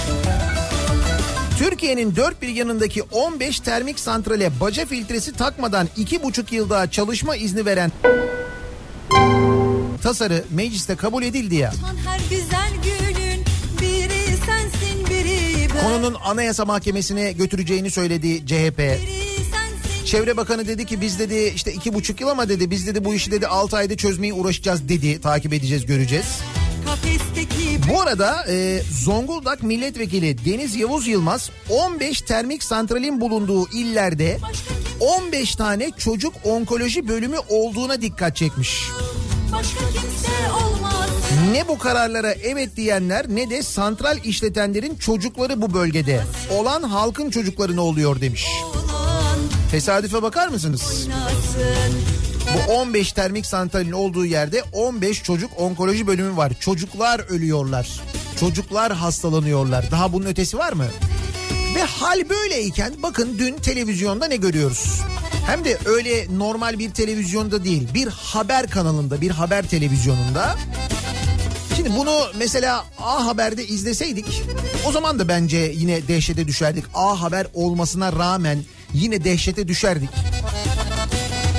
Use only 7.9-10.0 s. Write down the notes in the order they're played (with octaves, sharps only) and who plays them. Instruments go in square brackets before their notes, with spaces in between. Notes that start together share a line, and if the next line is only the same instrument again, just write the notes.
[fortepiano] B4
[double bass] E2 A2 [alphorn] G4 [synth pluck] G5 C6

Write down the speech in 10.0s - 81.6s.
tasarı mecliste kabul edildi ya. her güzel günün Biri sensin biri ben Konunun anayasa mahkemesine götüreceğini söyledi CHP. Biri Çevre Bakanı dedi ki biz dedi işte iki buçuk yıl ama dedi biz dedi bu işi dedi 6 ayda çözmeye uğraşacağız dedi takip edeceğiz göreceğiz. kafesteki Bu arada e, Zonguldak Milletvekili Deniz Yavuz Yılmaz 15 termik santralin bulunduğu illerde 15 tane çocuk onkoloji bölümü olduğuna dikkat çekmiş. Ne bu kararlara evet diyenler ne de santral işletenlerin çocukları bu bölgede. Olan halkın çocukları ne oluyor demiş. Tesadüfe bakar mısınız? oynasın Bu 15 termik santralin olduğu yerde 15 çocuk onkoloji bölümü var. Çocuklar ölüyorlar. Çocuklar hastalanıyorlar. Daha bunun ötesi var mı? Ve hal böyleyken bakın dün televizyonda ne görüyoruz? Hem de öyle normal bir televizyonda değil, bir haber kanalında, bir haber televizyonunda. Şimdi bunu mesela A Haber'de izleseydik o zaman da bence yine dehşete düşerdik. A Haber olmasına rağmen yine dehşete düşerdik.